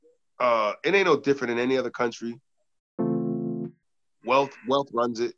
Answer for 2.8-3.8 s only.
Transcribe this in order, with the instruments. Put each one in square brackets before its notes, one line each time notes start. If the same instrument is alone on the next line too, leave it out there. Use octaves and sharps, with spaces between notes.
[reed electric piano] C#3 E3 A3 C4 F4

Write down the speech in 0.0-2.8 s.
uh, it ain't no different in any other country.